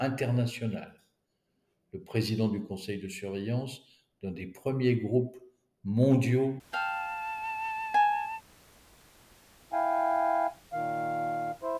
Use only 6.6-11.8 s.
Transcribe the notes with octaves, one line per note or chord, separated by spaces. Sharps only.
F5 G5 A5
G#5
E4 F5 G5 G#5
A#2 D#3 F5
E4 C5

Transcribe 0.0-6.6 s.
international, le président du conseil de surveillance d'un des premiers groupes mondiaux